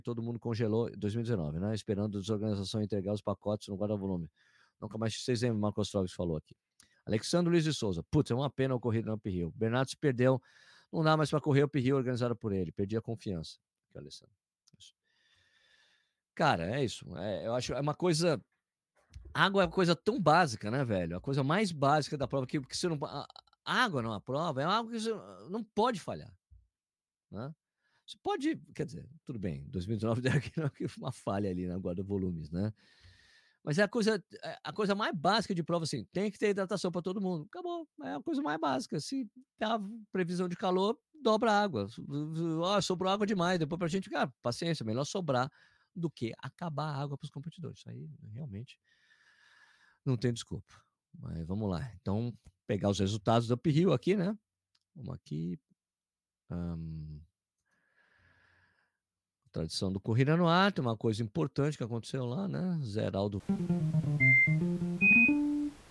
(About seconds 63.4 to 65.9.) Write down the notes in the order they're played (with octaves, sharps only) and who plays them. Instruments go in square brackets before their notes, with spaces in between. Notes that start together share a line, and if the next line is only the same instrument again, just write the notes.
[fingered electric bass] G3
F3
F3
D#3
D#3
C3
D3
[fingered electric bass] C3 [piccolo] C7
[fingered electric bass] D#3
F3
F3
[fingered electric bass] G3 [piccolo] D#7
[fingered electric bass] G#3
A#3
D4